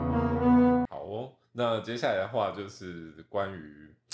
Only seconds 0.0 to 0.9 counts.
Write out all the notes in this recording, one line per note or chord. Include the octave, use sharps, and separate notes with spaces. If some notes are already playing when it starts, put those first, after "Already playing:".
Already playing: E2 C#3
A#3
B3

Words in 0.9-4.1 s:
好哦，那接下来的话就是关于，